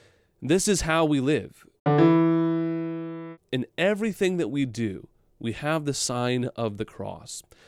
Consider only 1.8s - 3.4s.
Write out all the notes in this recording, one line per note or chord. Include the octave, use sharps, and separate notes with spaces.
D3
E3